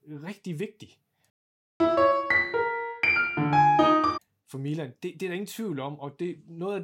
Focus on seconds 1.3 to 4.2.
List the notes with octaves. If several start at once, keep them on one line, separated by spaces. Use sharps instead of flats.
E4
C#5
B6
A#4
D7
F6
D3
G#5
D#4
D6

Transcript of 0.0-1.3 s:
rigtig vigtig